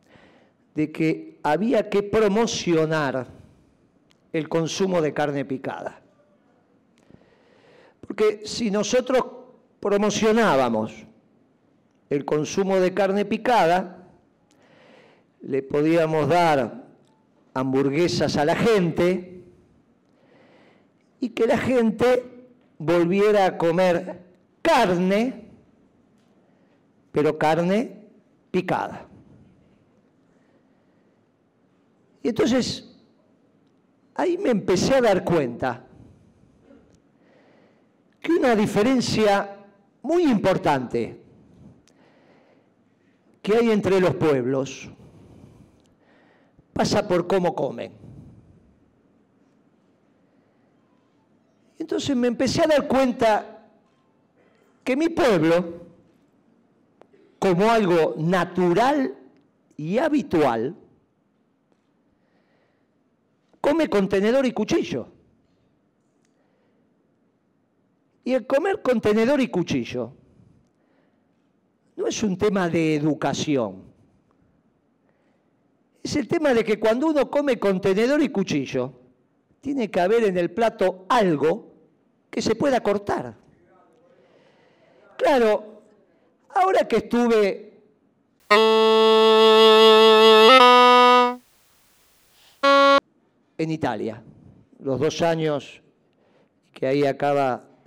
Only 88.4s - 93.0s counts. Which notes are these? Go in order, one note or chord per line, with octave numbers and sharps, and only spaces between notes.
G#3
A3
C4
B3
C#4